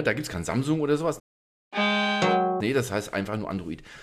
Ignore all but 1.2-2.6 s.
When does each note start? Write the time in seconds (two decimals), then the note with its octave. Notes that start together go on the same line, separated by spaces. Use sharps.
1.74 G#3 G5
2.22 F#3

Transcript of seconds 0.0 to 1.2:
Da gibt es kein Samsung oder sowas.